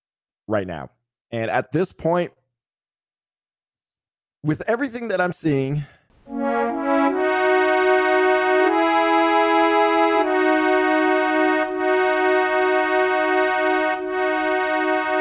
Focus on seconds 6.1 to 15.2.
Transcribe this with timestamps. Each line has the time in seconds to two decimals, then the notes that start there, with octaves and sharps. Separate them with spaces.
6.28 A#3 C#4
6.67 C#4 E4
7.06 D#4 F#4
8.59 E4 G#4
10.13 D#4 F#4
11.66 D#4 F#4
13.97 D#4 F#4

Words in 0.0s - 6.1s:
right now, and at this point, with everything that I'm seeing,